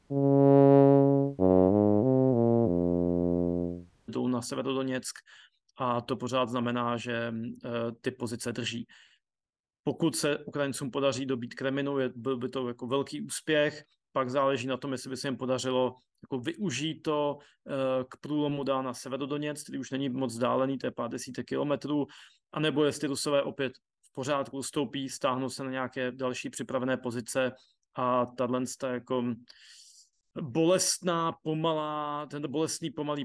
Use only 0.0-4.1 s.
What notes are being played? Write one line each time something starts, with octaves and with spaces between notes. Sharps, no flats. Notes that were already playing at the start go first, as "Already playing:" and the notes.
C#3
F#2
G#2
C3
A#2
F2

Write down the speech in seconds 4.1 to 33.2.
dolů na Severodoněck. A to pořád znamená, že uh, ty pozice drží. Pokud se Ukrajincům podaří dobít Kreminu, je, byl by to jako velký úspěch, pak záleží na tom, jestli by se jim podařilo jako využít to uh, k průlomu dál na Severodoněck, který už není moc vzdálený, to je pár desítek kilometrů, anebo jestli Rusové opět v pořádku ustoupí, stáhnou se na nějaké další připravené pozice a tahle jako bolestná, pomalá, ten bolestný pomalý